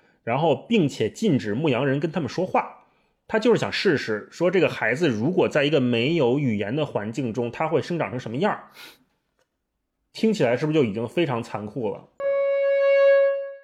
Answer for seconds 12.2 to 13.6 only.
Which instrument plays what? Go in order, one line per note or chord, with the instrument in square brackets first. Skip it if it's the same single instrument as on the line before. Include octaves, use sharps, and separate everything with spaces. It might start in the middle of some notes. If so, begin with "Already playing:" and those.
Already playing: [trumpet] C#5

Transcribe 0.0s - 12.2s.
然后并且禁止牧羊人跟他们说话。他就是想试试，说这个孩子如果在一个没有语言的环境中，他会生长成什么样听起来是不是就已经非常残酷了？